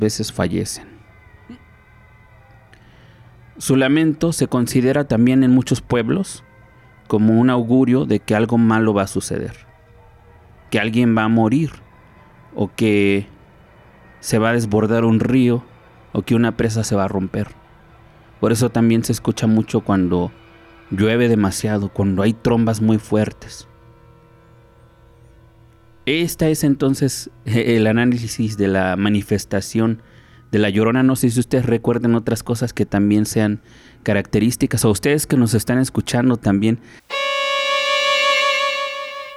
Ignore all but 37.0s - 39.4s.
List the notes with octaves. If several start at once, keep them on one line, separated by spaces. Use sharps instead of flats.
C#5 D5